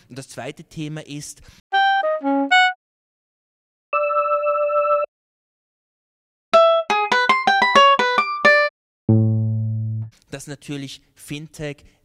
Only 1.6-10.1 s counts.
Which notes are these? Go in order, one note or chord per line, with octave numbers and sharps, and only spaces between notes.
G5
D#5
C#4
F#5
D5 E6
E5
G#4
B4
C6
G5
B5
C#5
B4
D6
D5
A2